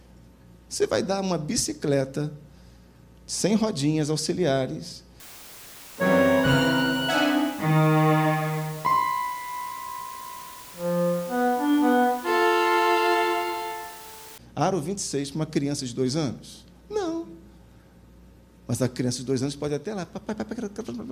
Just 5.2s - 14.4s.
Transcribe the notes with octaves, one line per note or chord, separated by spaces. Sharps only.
F#2 E3 F#3 G3 C4 C#5 A#5
G#1 C#3 F6 F#6
C4 D4 D#4 E5 F#5 G#5
D#3
B5 C6
F3
B3
D4
B3
F4 A4 F5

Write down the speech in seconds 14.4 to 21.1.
aro 26, para uma criança de dois anos? Não. Mas a criança de dois anos pode até lá, papai, papai,